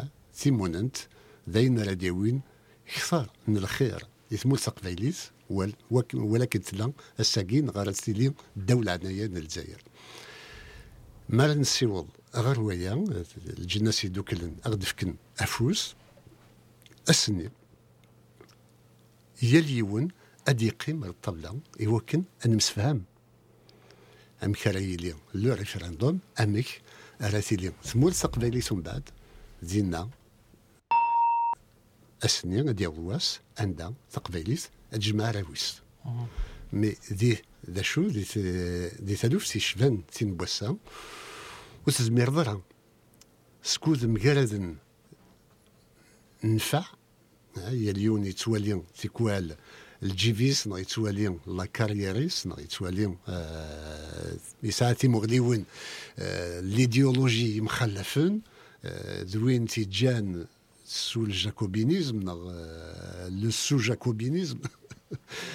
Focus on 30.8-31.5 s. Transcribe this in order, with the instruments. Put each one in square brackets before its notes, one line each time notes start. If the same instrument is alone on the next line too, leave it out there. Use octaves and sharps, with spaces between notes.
[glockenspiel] A#5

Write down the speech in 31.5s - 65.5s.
أسني غادي يغواس عندها تقبيليت تجمع راويس. مي دي ذا شو دي دي ثالوف سي شفان تين بوسا وتزمير ضرها سكوذ مقرد نفع. هي اليون يتوالي تيكوال الجيفيس نا يتوالي لا كاريريس نا يتوالي آه يساعتي مغليون آه ليديولوجي مخلفون آه ذوين تيجان سو الجاكوبينيزم لو سو جاكوبينيزم.